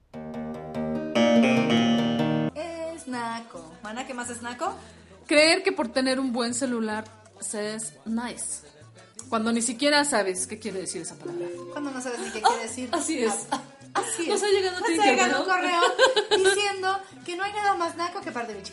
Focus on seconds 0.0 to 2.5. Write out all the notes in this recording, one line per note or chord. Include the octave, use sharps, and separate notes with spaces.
D#2
D#2
D#2
D#2
D#4
A#2 D#4
A#3
C3
D#3
A#2
D#2
D#3
D#3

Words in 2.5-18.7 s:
Es naco. Mana, ¿qué más es naco? Creer que por tener un buen celular se es nice. Cuando ni siquiera sabes qué quiere decir esa palabra. Cuando no sabes ni qué quiere decir. Ah, así es. Así Nos ha llegado Nos ha llegado un correo. diciendo que no hay nada más naco que Pardevich.